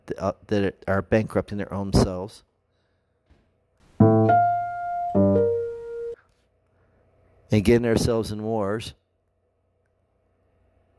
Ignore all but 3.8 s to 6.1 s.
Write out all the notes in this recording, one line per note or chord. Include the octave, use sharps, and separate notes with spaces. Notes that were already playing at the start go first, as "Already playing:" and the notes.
A2
F5
G2
A#4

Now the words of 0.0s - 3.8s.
uh, that are bankrupting their own selves